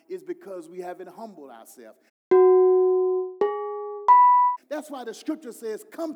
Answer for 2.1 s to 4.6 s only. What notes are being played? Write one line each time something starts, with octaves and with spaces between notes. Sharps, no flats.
F#4
G#4
B5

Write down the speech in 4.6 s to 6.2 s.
That's why the scripture says, Come